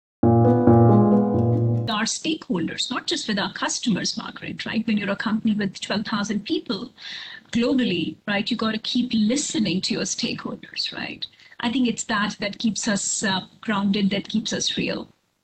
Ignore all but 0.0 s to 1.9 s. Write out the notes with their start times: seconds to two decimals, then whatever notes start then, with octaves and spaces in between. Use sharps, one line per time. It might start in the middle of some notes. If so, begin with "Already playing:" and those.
0.23 A#2
0.44 B3
0.67 A#2
0.89 G#3
1.12 B3
1.34 A#2
1.55 A#2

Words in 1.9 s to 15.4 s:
our stakeholders, not just with our customers, Margaret, right? When you're a company with 12,000 people globally, right, you got to keep listening to your stakeholders, right? I think it's that that keeps us uh, grounded, that keeps us real.